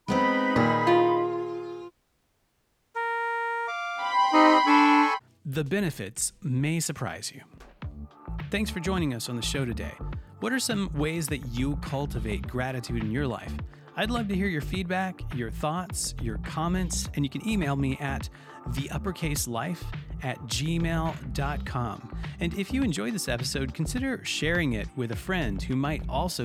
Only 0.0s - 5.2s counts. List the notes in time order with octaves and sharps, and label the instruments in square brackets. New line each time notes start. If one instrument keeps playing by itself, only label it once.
[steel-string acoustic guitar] G#3 B3 C4 [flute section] D#4 B5
[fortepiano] A#2 D#3 [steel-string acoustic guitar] G#4
[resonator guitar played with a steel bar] F4
[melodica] A#4
F5 D6
[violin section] G5 B5 C6
[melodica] C4 G4 D#5 [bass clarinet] D#4
[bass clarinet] D4 [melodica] A4 G#5 C#6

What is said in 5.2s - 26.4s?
the benefits may surprise you. Thanks for joining us on the show today. What are some ways that you cultivate gratitude in your life? I'd love to hear your feedback, your thoughts, your comments, and you can email me at theuppercaselife at gmail.com. And if you enjoyed this episode, consider sharing it with a friend who might also